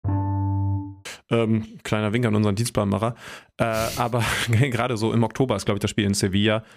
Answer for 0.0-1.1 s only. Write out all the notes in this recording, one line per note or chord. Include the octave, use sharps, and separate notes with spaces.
G2 D4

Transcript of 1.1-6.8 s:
Ähm, kleiner Wink an unseren Dienstbahnmacher. Äh, aber gerade so im Oktober ist, glaube ich, das Spiel in Sevilla.